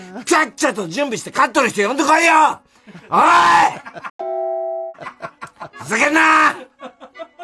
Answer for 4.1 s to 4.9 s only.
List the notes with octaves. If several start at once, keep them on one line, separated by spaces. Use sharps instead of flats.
F#4 E5 F5 G5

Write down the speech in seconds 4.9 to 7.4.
ふざけんな